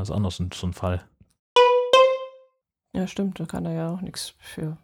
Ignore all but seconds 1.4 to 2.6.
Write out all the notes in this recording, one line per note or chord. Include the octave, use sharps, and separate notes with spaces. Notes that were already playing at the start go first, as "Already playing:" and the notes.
B4
C5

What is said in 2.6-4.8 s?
Ja, stimmt, da kann er ja auch nichts für.